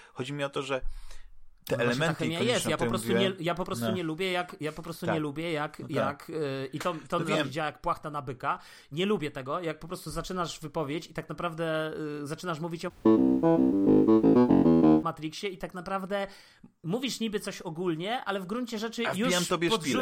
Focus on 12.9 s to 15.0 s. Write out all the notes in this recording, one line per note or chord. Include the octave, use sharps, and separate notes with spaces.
A2
C2
E3
C2
G2
G#1
A2
A1
B2
F#1
E2
D#2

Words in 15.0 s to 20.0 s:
Matrixie i tak naprawdę mówisz niby coś ogólnie, ale w gruncie rzeczy A już tobie szpilę.